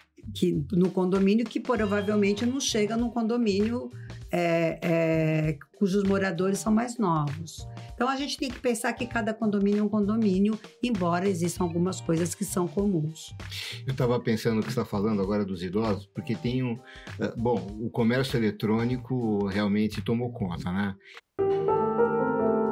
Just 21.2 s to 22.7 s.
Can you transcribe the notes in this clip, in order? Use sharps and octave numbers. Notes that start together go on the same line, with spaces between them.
D#3 G4
D#3
A4
A3
D#3 A#4
C4
A3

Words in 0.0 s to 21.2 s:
que, no condomínio que provavelmente não chega num condomínio é, é, cujos moradores são mais novos. Então a gente tem que pensar que cada condomínio é um condomínio, embora existam algumas coisas que são comuns. Eu estava pensando o que está falando agora dos idosos, porque tem um. Uh, bom, o comércio eletrônico realmente tomou conta, né?